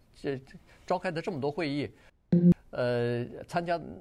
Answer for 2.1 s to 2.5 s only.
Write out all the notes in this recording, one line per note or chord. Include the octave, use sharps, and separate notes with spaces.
F3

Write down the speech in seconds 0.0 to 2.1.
这召开的这么多会议，